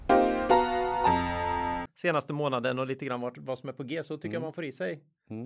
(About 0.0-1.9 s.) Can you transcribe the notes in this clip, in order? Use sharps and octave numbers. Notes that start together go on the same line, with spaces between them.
A#3 C4 D#4 F4 G4
B3 F#4 F5 A5 A#5
F2 A5 A#5